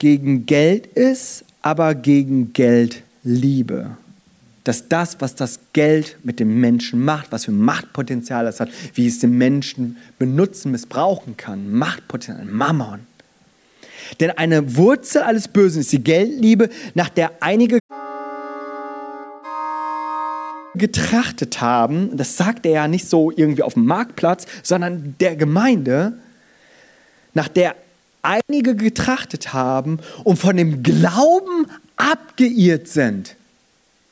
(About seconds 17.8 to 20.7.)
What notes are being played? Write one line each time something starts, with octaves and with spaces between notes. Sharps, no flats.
C#4 D4 G#4
D#4 C#5 C6 D#6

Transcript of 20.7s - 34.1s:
getrachtet haben. Das sagt er ja nicht so irgendwie auf dem Marktplatz, sondern der Gemeinde, nach der einige getrachtet haben und von dem Glauben abgeirrt sind.